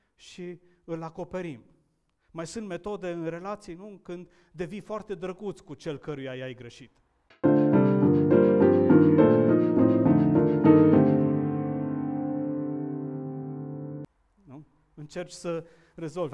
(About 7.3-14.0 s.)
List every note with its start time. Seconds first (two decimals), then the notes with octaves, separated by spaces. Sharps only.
7.44 D3 A3 D4 F4 C5
7.72 C3 G3 D4 A4
8.02 G2 D3 F3 A#3
8.31 G3 A#3 D4 F4 C5
8.60 G2 F3 C4 G4
8.89 G2 D#3 A#3 F4
9.18 A#2 A3 D4 A4 C5
9.48 F3 A#3 D#4 A#4
9.77 A2 F3 C4 D#4
10.05 F2 D3 A3 D#4
10.35 D#3 A3 D4 F4 A#4
10.64 G2 D#3 A#3 D#4 A4
10.93 D3 A3 C4 G4